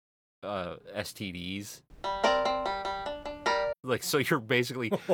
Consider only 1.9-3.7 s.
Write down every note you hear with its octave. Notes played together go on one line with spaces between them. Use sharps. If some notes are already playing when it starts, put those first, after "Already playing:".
G3
C4 A#4 D5
C4
G3
G3
D4
D4
G3 A#4 D5